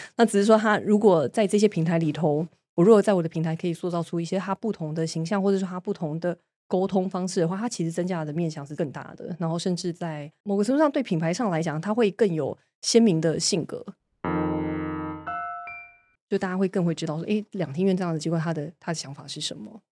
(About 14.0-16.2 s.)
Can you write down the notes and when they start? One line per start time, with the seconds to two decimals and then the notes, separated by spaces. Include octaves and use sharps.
14.24 F2 D#3
15.27 F5 E6 F#6
15.67 D7